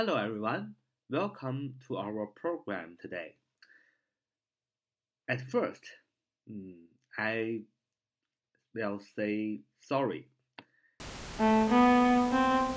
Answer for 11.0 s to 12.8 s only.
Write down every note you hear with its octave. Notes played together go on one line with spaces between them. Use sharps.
A3
B3
C4